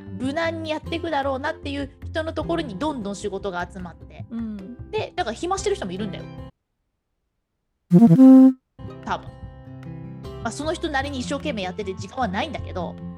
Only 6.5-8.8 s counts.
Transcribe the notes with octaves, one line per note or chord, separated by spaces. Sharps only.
F3
A#3
E3
C4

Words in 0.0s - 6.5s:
無難にやっていくだろうなっていう人のところにどんどん仕事が集まって。うん。でだから暇してる人もいるんだよ。